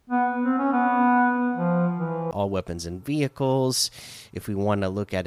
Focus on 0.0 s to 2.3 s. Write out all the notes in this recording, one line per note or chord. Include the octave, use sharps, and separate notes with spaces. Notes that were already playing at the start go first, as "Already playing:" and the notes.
B3
C4
C#4
B3
F3
E3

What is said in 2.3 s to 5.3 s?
all weapons and vehicles. If we want to look at